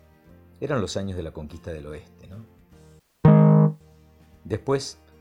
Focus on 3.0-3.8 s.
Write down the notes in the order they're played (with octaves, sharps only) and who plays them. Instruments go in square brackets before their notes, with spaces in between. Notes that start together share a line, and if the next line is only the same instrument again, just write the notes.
[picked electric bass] D#3 G#3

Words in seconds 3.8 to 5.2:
Después,